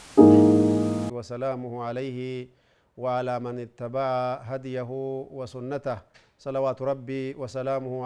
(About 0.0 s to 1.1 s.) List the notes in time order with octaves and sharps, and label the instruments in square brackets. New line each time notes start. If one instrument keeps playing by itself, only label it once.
[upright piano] G#2 E3 A#3 D#4 G#4